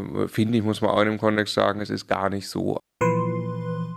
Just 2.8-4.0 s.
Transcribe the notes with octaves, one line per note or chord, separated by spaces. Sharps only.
A#2 E3 F3 B4 C6